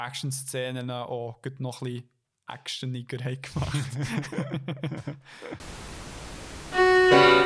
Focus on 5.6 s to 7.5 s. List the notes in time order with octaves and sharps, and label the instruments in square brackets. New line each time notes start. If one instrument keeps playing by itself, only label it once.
[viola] F#4
[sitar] C#3 G3 B3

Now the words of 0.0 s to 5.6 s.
Action-Szenen auch noch ein bisschen actioniger haben gemacht.